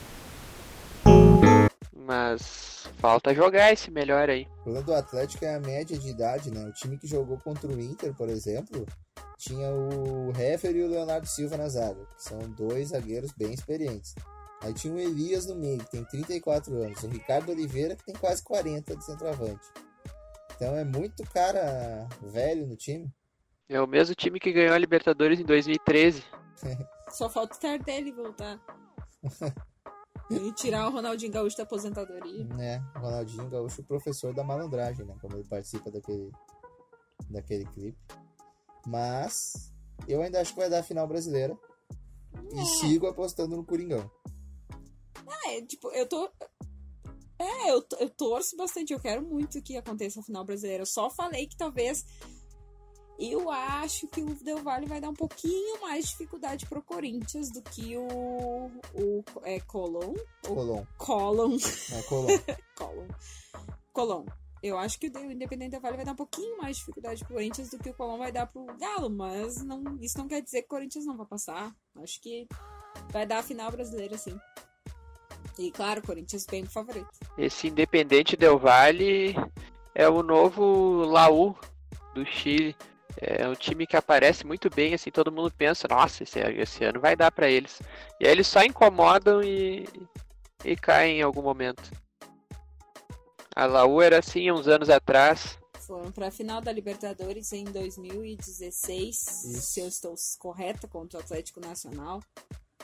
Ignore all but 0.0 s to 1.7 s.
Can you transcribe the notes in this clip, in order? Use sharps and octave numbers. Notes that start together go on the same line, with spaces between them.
A1 F#3 G#3 G#4
G#2 B3 A4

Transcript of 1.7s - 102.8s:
mas falta jogar esse melhor aí. O problema do Atlético é a média de idade, né? O time que jogou contra o Inter, por exemplo, tinha o Heffer e o Leonardo Silva na zaga, que são dois zagueiros bem experientes. Aí tinha o Elias no meio, que tem 34 anos. O Ricardo Oliveira, que tem quase 40 de centroavante. Então é muito cara velho no time. É o mesmo time que ganhou a Libertadores em 2013. Só falta o Tardelli voltar. e tirar o Ronaldinho Gaúcho da aposentadoria. né? O Ronaldinho Gaúcho, o professor da malandragem, né? Como ele participa daquele, daquele clipe. Mas eu ainda acho que vai dar a final brasileira. E sigo apostando no Coringão. Ah, é, tipo, eu tô. É, eu, eu torço bastante. Eu quero muito que aconteça a final brasileira. Eu só falei que talvez. Eu acho que o Del Valle vai dar um pouquinho mais de dificuldade pro Corinthians do que o. O é, Colom? O Colom. Colom. É. Colom. Colom. Eu acho que o Independente Del Vale vai dar um pouquinho mais de dificuldade pro Corinthians do que o Colom vai dar pro Galo, mas não, isso não quer dizer que o Corinthians não vai passar. Acho que vai dar a final brasileira, sim. E claro, o Corinthians bem favorito. Esse Independente Del Valle é o novo Laú do Chile. É um time que aparece muito bem, assim, todo mundo pensa, nossa, esse, esse ano vai dar pra eles. E aí eles só incomodam e, e caem em algum momento. A Laú era assim uns anos atrás. Foram pra final da Libertadores em 2016, Isso. se eu estou correta, contra o Atlético Nacional.